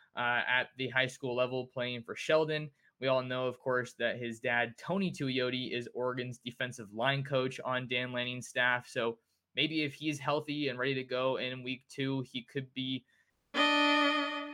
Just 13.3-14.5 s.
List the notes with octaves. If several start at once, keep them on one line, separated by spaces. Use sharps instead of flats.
D4 D#5